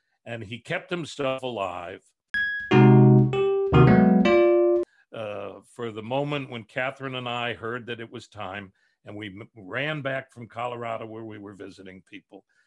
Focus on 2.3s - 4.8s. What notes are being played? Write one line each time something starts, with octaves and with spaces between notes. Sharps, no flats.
G#6
C3 G#3 D#4 F#4
G4
D#2 C3 D#3 F#4
F#3 G#3 A3 B3
F4 D5